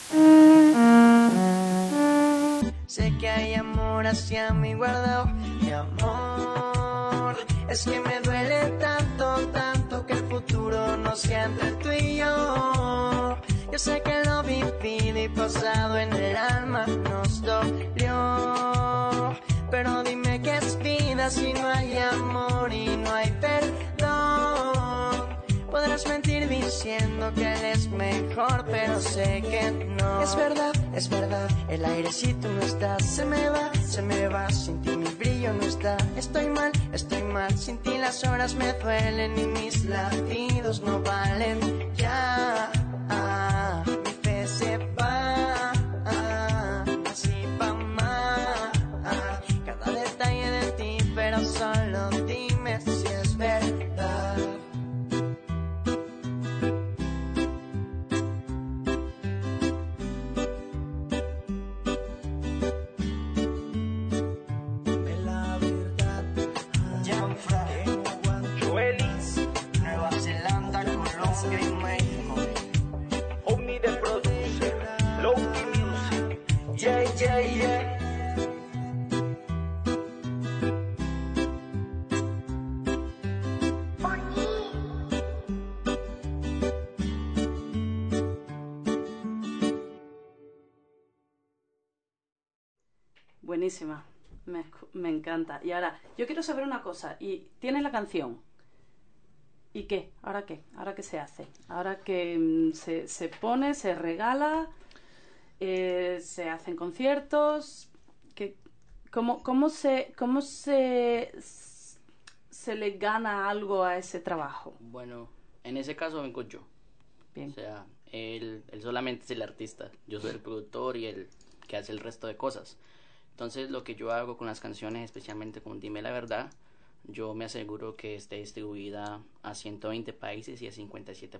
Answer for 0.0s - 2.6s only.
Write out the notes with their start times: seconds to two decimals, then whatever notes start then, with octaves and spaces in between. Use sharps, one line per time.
0.13 D#4
0.76 A#3
1.32 F#3
1.91 D4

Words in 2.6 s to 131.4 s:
Sé que hay amor hacia mí guardado. Mi amor, es que me duele tanto, tanto que el futuro no sea entre tú y yo. Yo sé que lo vivido y pasado en el alma nos dolió. Pero dime que es vida si no hay amor y no hay perdón. Diciendo que él es mejor, pero sé que no. Es verdad, es verdad, el airecito no está, se me va, se me va, sin ti mi brillo no está. Estoy mal, estoy mal, sin ti las horas me duelen y mis latidos no valen ya. Buenísima. Me, me encanta. Y ahora, yo quiero saber una cosa. Y tienes la canción. ¿Y qué? ¿Ahora qué? ¿Ahora qué se hace? Ahora que mm, se, se pone, se regala, eh, se hacen conciertos. ¿Qué, cómo, cómo se, cómo se, se le gana algo a ese trabajo? Bueno, en ese caso vengo yo. Bien. O sea, él, él solamente es el artista. Yo soy el productor y el que hace el resto de cosas. Entonces, lo que yo hago con las canciones, especialmente con Dime la Verdad, yo me aseguro que esté distribuida a 120 países y a 57